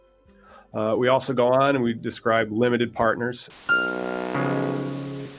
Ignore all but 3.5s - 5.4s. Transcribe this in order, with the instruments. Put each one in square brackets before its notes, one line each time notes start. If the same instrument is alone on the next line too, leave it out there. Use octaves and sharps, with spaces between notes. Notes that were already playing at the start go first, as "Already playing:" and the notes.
[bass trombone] B1 [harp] F6
[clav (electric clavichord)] C#3 F3 G#3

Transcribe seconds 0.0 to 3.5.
Uh, we also go on and we describe limited partners.